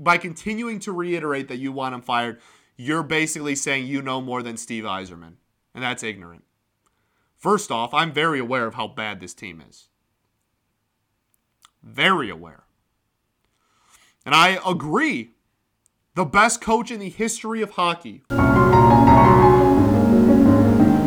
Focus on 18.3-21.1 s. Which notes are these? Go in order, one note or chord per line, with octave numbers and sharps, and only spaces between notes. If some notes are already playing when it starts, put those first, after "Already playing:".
Already playing: A#2 C#4 F6
C2 C#6
F#3 C6
A#2 A#5
C#4 G#5
C2 A#5
C#6
F#3 C6
F#3 G#5
C#4
G#2
A#3
F#3
C#4
G#2
A#3
D#3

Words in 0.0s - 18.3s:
by continuing to reiterate that you want him fired, you're basically saying you know more than Steve Yzerman, and that's ignorant. First off, I'm very aware of how bad this team is. Very aware. And I agree. The best coach in the history of hockey